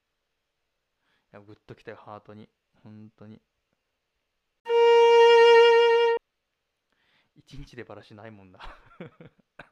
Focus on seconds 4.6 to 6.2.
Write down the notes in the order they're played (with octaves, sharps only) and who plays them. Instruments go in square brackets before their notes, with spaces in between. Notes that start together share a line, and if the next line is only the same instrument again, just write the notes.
[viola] A#4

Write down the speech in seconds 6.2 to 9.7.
1日でバラシないもんな。